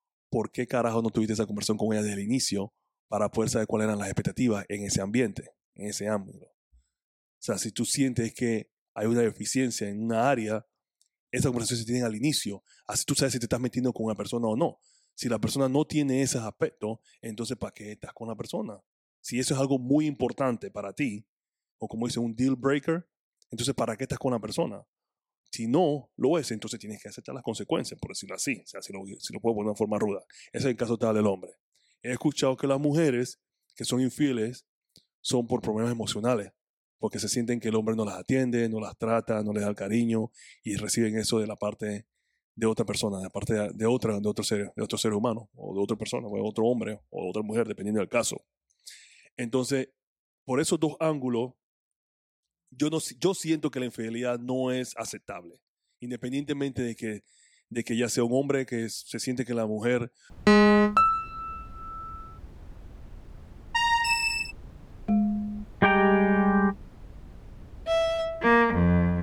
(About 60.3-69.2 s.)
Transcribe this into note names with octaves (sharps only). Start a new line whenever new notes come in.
G#3
E6
A#5
E7
G#3
G3 G#3 G4 G5 A#5
E5
A#3
F2